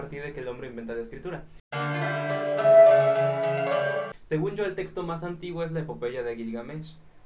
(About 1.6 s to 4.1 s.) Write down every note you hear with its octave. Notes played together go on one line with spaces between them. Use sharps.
D3 G3 A#3
F4
D3 G3 E4
D3 G3 D5
C#3 E3 A3 E5
C#3 E3 A3 D5
E5
C#3 E3
C#3 E3
F5
C#5
A2 G3 D5